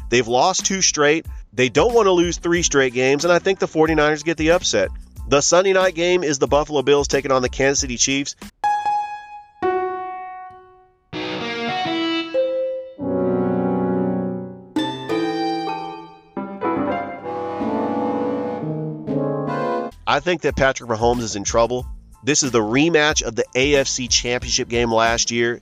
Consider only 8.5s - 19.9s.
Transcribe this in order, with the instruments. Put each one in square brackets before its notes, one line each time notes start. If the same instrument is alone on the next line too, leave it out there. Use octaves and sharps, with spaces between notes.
[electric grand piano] G#5
G#5
[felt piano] F#4
[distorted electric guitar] F#3 D#4
A#3
F#4
E4
[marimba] C5
[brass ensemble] F#2 B2 F#3 G3 C4 C#4
[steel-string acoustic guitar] C3 A5 [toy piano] D#4
[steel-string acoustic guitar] E3 [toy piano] A4 [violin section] G5
[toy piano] G#4 A5
[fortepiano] G3
E4 F#4 G#4 A4 B4
G2 D4
G3 C5 F5
[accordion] G2 B2 E3
[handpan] A3 A#3 D4 [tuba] C#4
[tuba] D#3
[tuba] D3 [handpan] G#3 C4 C#4
[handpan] A#3 [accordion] F4 B4 C5